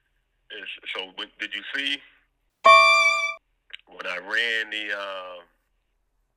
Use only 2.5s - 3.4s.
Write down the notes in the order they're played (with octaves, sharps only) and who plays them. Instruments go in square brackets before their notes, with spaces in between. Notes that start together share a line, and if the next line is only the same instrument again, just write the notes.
[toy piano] E5 C#6 [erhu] D6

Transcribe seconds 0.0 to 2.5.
is so. Did you see